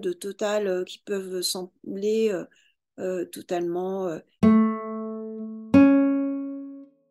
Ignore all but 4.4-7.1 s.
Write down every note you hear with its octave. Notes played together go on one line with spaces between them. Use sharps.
A3
C#4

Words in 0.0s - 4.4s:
de total qui peuvent sembler totalement